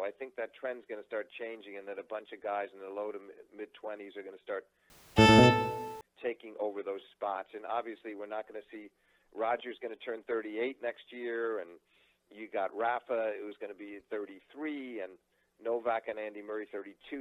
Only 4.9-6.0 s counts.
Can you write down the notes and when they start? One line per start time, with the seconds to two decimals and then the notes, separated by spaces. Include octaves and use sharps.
5.17 A2 A4
5.29 A2
5.38 B2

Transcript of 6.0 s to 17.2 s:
taking over those spots. And obviously, we're not going to see Rogers going to turn 38 next year, and you got Rafa, who's going to be 33, and Novak and Andy Murray 32.